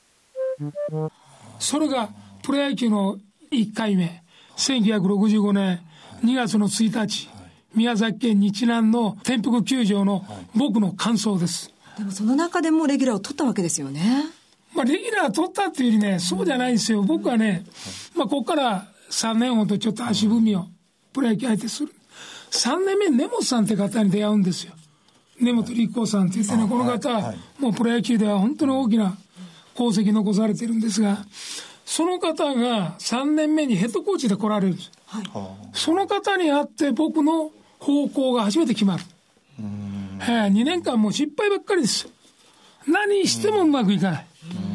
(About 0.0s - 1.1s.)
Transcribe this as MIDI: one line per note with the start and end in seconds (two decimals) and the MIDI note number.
0.36 0.53 72
0.59 0.69 50
0.75 0.90 74
0.90 1.06 51